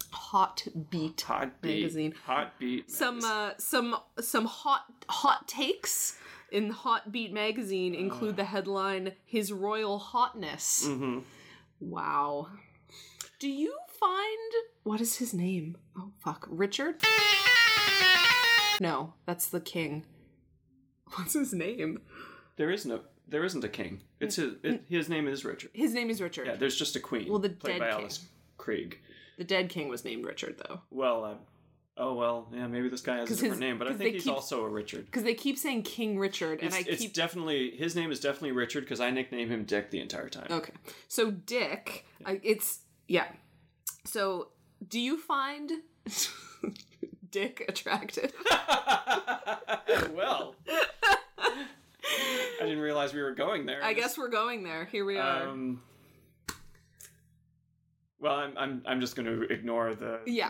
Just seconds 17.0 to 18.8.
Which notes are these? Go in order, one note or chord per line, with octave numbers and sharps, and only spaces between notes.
A4
G#4
G4
B4
A#4
A4
G#4
G4
F#4
F4
A#4
B4
A#4
G#4